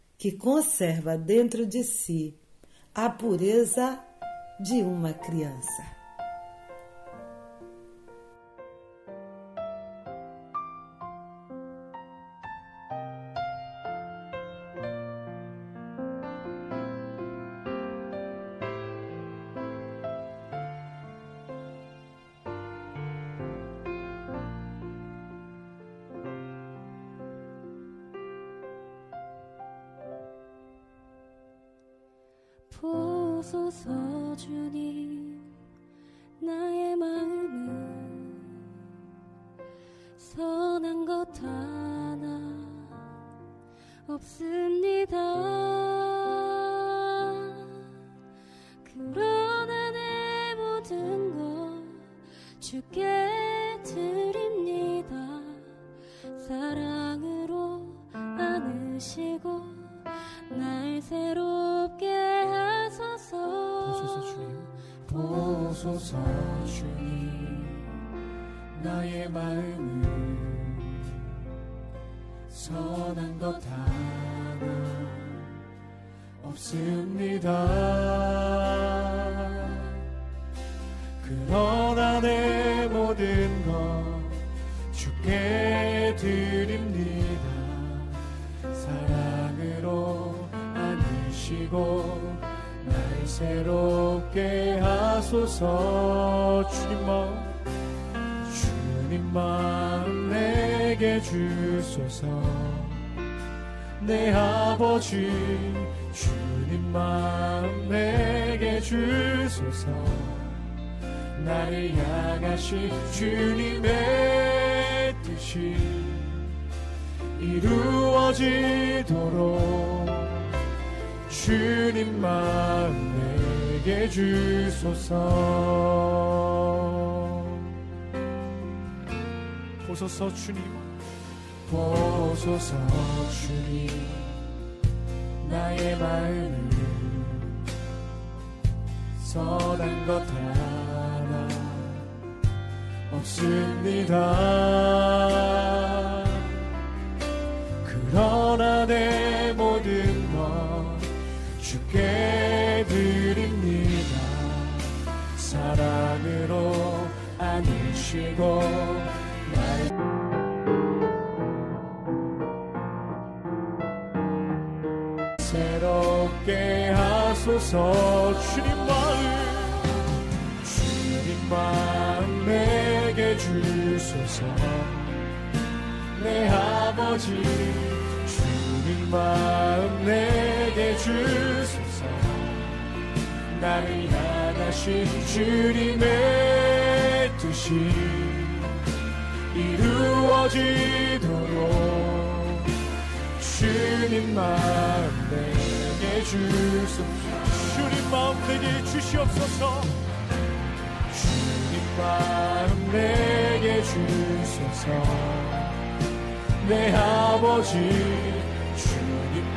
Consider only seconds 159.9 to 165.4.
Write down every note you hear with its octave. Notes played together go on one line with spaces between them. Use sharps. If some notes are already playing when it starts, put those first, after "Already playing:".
Already playing: B1 G4
A#2 F3
G1 G4
G2 D#3 G#4
F1 A4
E2 B2
F#1
E2 C3 E3
B1 A#4
A#2 F3
B1
A2 F3
G1 E5
F#2 D#3
D#2
D#3
E5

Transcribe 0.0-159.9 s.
que conserva dentro de si a pureza de uma criança. 주소서 주님 나의 마음을 선한 것 하나 없습니다. 그러나 내 모든 것 주께 드립니다. 사랑으로 안으시고 날 새롭게 주옵소서 주님만 주님만 내게 주소서. 내 아버지 주님만 내게 주소서. 나를 향하신 주님의 뜻이 이루어지도록 주님 마음에 내게 주소서. 보소서 주님. 보소서 주님. 나의 마음을 선한 것 하나 없습니다. 그러나 내 모든 것 주께 드립니다. 사랑으로 안으시고 날